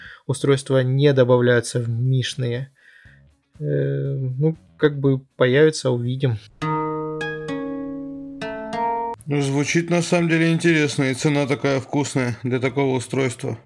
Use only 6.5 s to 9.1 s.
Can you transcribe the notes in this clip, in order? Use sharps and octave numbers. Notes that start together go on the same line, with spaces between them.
D#3
G#5
C#4
A3
A#3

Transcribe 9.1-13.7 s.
Ну, звучит на самом деле интересно, и цена такая вкусная для такого устройства.